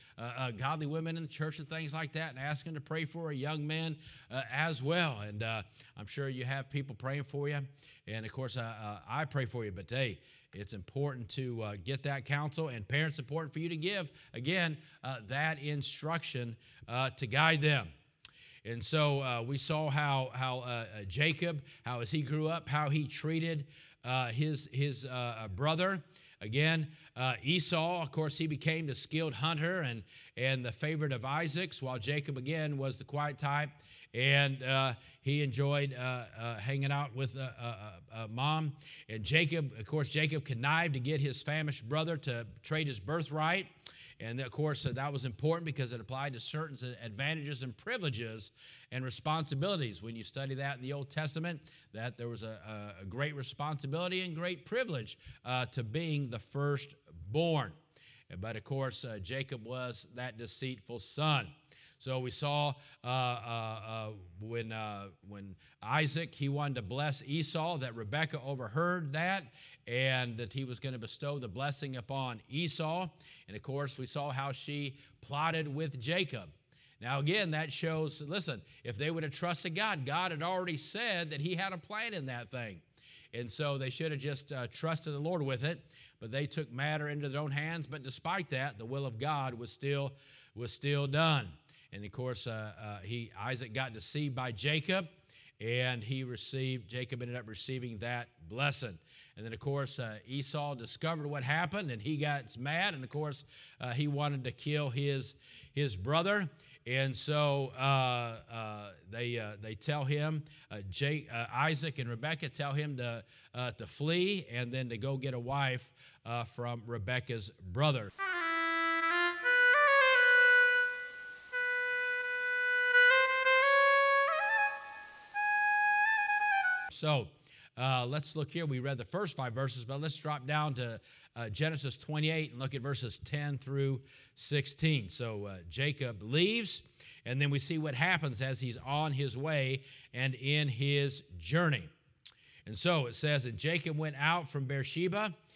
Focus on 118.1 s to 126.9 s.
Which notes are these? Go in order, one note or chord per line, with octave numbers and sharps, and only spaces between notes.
G4
F#4
F4
E4
E4
F4
B4
D5
C#5
C5
B4
B4
B4
B4
C5
C5
C5
C#5
E5
D#5
G#5
A5
G#5
G#5
A5
G#5
G#5
G#5
G5
F#5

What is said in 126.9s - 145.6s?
So uh, let's look here. We read the first five verses, but let's drop down to uh, Genesis 28 and look at verses 10 through 16. So uh, Jacob leaves, and then we see what happens as he's on his way and in his journey. And so it says, And Jacob went out from Beersheba